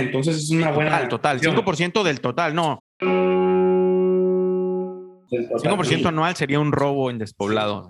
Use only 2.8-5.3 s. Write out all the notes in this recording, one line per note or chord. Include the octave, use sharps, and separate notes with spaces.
F#3 C#4